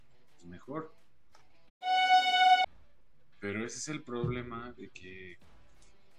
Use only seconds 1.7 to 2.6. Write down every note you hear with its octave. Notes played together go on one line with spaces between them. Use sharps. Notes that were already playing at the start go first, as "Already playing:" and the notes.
F#5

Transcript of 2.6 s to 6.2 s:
Pero ese es el problema de que,